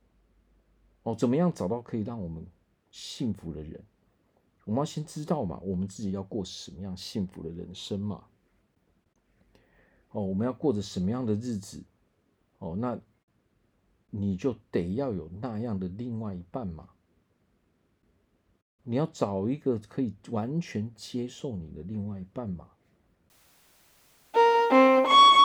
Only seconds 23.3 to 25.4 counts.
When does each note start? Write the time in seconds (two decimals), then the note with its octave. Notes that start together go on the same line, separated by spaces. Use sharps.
24.36 A#4
24.71 C4
25.08 C#6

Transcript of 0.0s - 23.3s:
哦，怎么样找到可以让我们幸福的人？我们要先知道嘛，我们自己要过什么样幸福的人生嘛。哦，我们要过着什么样的日子？哦，那你就得要有那样的另外一半嘛。你要找一个可以完全接受你的另外一半嘛？